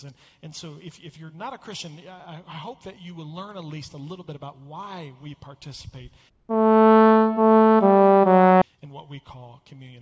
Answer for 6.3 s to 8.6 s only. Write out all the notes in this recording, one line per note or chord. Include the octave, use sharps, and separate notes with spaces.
A3
A3
G3
F#3